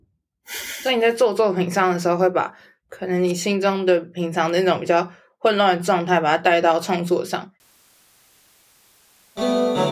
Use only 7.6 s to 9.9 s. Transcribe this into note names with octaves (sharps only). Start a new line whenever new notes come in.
G3 A3 B3
D3 E3 F#3 A3